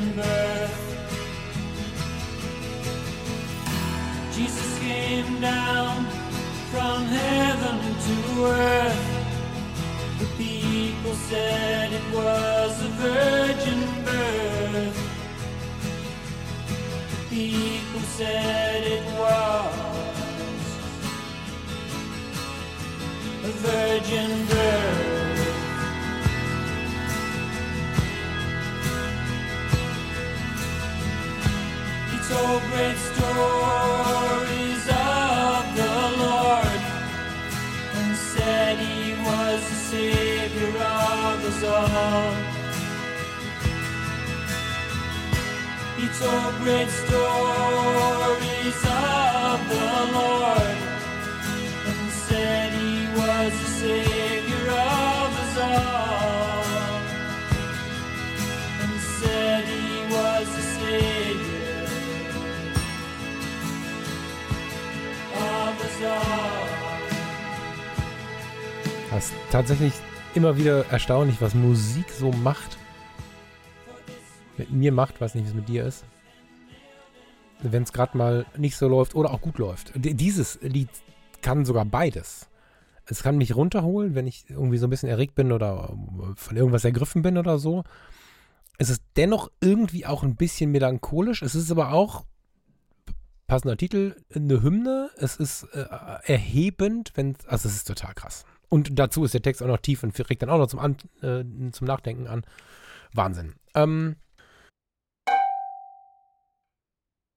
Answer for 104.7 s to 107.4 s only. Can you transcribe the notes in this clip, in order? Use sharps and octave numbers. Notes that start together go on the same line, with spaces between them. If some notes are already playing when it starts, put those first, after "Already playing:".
F#5 G5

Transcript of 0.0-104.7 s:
birth. Jesus came down from heaven to earth. The people said it was a virgin birth. The people said it was. Virgin birth. He told great stories of the Lord and said he was the Savior of us all. He told great stories of the Lord Das ist tatsächlich immer wieder erstaunlich, was Musik so macht. Mit mir macht, weiß nicht, wie es mit dir ist. Wenn es gerade mal nicht so läuft oder auch gut läuft. Dieses Lied kann sogar beides. Es kann mich runterholen, wenn ich irgendwie so ein bisschen erregt bin oder von irgendwas ergriffen bin oder so. Es ist dennoch irgendwie auch ein bisschen melancholisch. Es ist aber auch, passender Titel, eine Hymne. Es ist äh, erhebend, wenn, also es ist total krass. Und dazu ist der Text auch noch tief und regt dann auch noch zum, an, äh, zum Nachdenken an. Wahnsinn. Ähm,